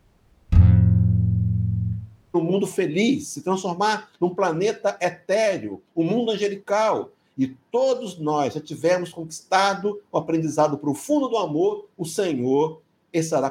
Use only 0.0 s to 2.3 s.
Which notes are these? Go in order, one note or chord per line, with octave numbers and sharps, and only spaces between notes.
F2 A2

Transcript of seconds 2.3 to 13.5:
um mundo feliz, se transformar num planeta etéreo, um mundo angelical. E todos nós já tivermos conquistado o aprendizado profundo do amor, o Senhor estará